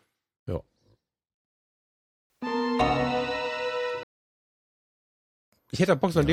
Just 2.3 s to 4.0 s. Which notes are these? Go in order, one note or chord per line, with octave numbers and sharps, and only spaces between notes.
B3 A#4 A5 C6
B3 C#4 B4 D#5 A#5 E6